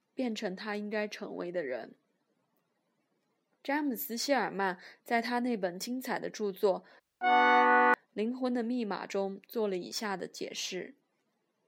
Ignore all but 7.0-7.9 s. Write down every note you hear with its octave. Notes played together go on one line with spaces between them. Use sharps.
B3 D4 F#4 F#5